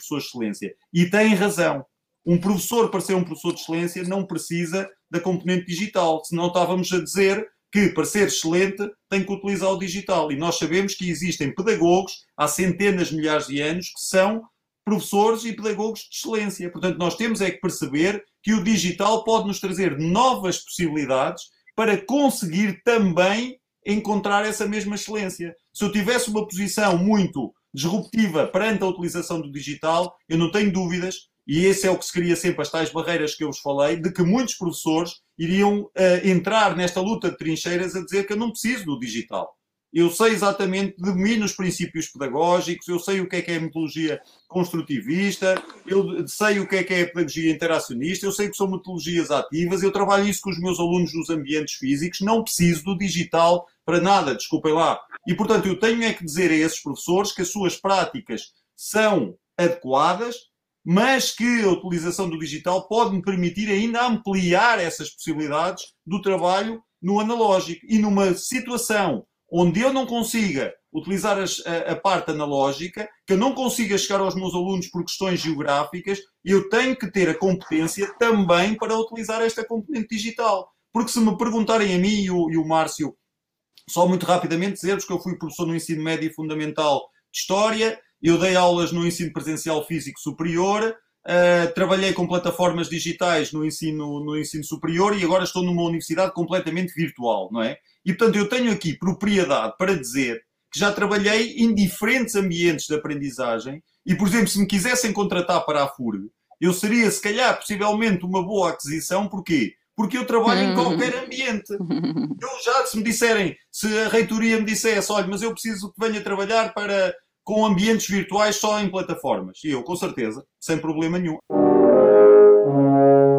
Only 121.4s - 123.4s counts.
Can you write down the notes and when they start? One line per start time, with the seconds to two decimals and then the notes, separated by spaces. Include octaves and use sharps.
121.50 B2 D#3 G3 D4 F#4 G4
121.88 G#3 C4 D#4 G#4
122.65 C#3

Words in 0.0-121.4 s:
pessoas de excelência. E têm razão. Um professor, para ser um professor de excelência, não precisa da componente digital, senão estávamos a dizer que, para ser excelente, tem que utilizar o digital. E nós sabemos que existem pedagogos há centenas de milhares de anos que são professores e pedagogos de excelência. Portanto, nós temos é que perceber que o digital pode nos trazer novas possibilidades para conseguir também encontrar essa mesma excelência. Se eu tivesse uma posição muito disruptiva perante a utilização do digital, eu não tenho dúvidas e esse é o que se cria sempre, as tais barreiras que eu vos falei, de que muitos professores iriam uh, entrar nesta luta de trincheiras a dizer que eu não preciso do digital. Eu sei exatamente, domino os princípios pedagógicos, eu sei o que é que é a metodologia construtivista, eu sei o que é que é a pedagogia interacionista, eu sei que são metodologias ativas, eu trabalho isso com os meus alunos nos ambientes físicos, não preciso do digital para nada, desculpem lá. E, portanto, eu tenho é que dizer a esses professores que as suas práticas são adequadas, mas que a utilização do digital pode me permitir ainda ampliar essas possibilidades do trabalho no analógico. E numa situação onde eu não consiga utilizar a, a, parte analógica, que eu não consiga chegar aos meus alunos por questões geográficas, eu tenho que ter a competência também para utilizar esta componente digital. Porque se me perguntarem a mim e o, e o Márcio, só muito rapidamente dizer-vos que eu fui professor no ensino médio e fundamental de História, eu dei aulas no ensino presencial físico superior, uh, trabalhei com plataformas digitais no ensino, no ensino superior e agora estou numa universidade completamente virtual, não é? E portanto eu tenho aqui propriedade para dizer que já trabalhei em diferentes ambientes de aprendizagem e, por exemplo, se me quisessem contratar para a FURG, eu seria, se calhar, possivelmente uma boa aquisição. Porquê? Porque eu trabalho em qualquer ambiente. Eu já, se me disserem, se a reitoria me dissesse, olha, mas eu preciso que venha trabalhar para com ambientes virtuais só em plataformas. E eu, com certeza, sem problema nenhum.